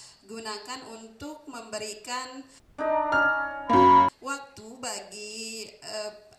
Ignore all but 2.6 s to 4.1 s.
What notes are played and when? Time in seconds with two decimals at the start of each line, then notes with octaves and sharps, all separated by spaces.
2.78 D4 D#4 A#5
3.12 C#4 F6
3.70 F#2 A#3 B5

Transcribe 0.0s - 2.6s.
gunakan untuk memberikan